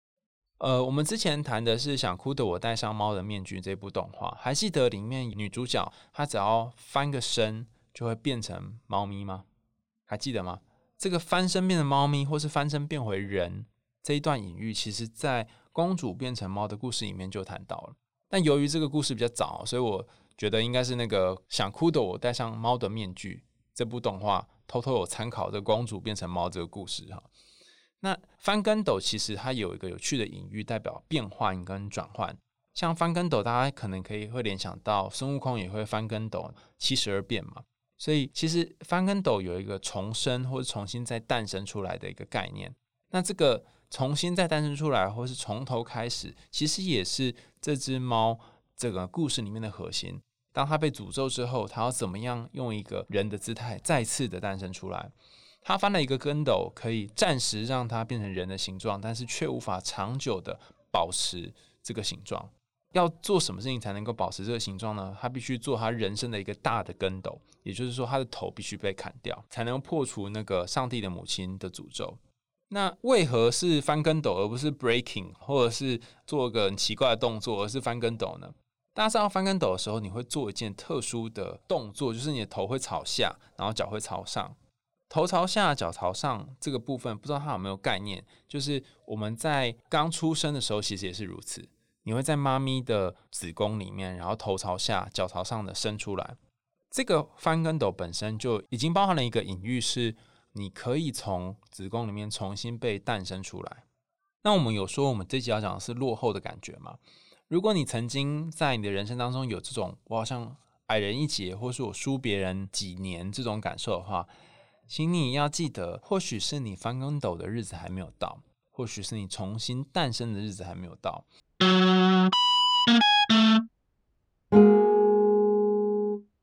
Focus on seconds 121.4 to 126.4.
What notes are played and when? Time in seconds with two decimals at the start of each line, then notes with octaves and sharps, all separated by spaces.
121.61 F#3
122.33 B5
122.88 A#3
123.01 G#5
123.30 A3
124.52 G#3 A#3 F#4 G#4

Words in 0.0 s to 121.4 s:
呃，我们之前谈的是《想哭的我戴上猫的面具》这部动画，还记得里面女主角她只要翻个身就会变成猫咪吗？还记得吗？这个翻身变成猫咪，或是翻身变回人这一段隐喻，其实在公主变成猫的故事里面就谈到了。但由于这个故事比较早，所以我觉得应该是那个想哭的我戴上猫的面具这部动画偷偷有参考这公主变成猫这个故事哈。那翻跟斗其实它有一个有趣的隐喻，代表变换跟转换。像翻跟斗，大家可能可以会联想到孙悟空也会翻跟斗七十二变嘛。所以，其实翻跟斗有一个重生或者重新再诞生出来的一个概念。那这个重新再诞生出来，或是从头开始，其实也是这只猫这个故事里面的核心。当它被诅咒之后，它要怎么样用一个人的姿态再次的诞生出来？他翻了一个跟斗，可以暂时让它变成人的形状，但是却无法长久的保持这个形状。要做什么事情才能够保持这个形状呢？他必须做他人生的一个大的跟斗，也就是说，他的头必须被砍掉，才能破除那个上帝的母亲的诅咒。那为何是翻跟斗而不是 breaking，或者是做个很奇怪的动作，而是翻跟斗呢？大家知道翻跟斗的时候，你会做一件特殊的动作，就是你的头会朝下，然后脚会朝上。头朝下，脚朝上这个部分，不知道它有没有概念？就是我们在刚出生的时候，其实也是如此。你会在妈咪的子宫里面，然后头朝下，脚朝上的生出来。这个翻跟斗本身就已经包含了一个隐喻，是你可以从子宫里面重新被诞生出来。那我们有说，我们这集要讲的是落后的感觉吗？如果你曾经在你的人生当中有这种我好像矮人一截，或是我输别人几年这种感受的话，请你要记得，或许是你翻跟斗的日子还没有到，或许是你重新诞生的日子还没有到。